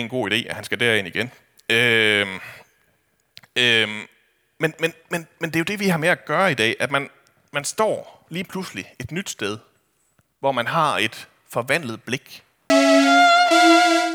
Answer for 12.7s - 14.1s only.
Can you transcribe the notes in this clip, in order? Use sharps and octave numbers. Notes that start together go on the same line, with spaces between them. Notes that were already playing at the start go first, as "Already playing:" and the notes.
Already playing: C#4 E5
F5
E4 F5